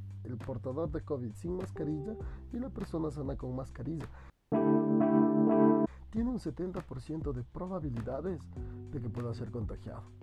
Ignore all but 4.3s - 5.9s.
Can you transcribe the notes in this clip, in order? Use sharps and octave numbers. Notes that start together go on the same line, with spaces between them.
D3 A3 E4 G4
D3 A3 E4 G4
D3 A3 E4 G4